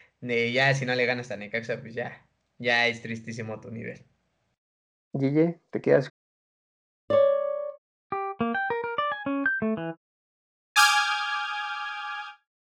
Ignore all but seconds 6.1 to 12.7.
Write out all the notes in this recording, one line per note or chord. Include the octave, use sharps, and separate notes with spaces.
C#5 D5
G4
A#3
G5
A#4
A#4
D5
G#5
C#4
G6
A3
E3
G#5 D6 D#6 F6 G6 G#6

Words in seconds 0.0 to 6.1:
ya si no le ganas a Necaxa, pues ya, ya es tristísimo tu nivel. Guille, ¿te quedas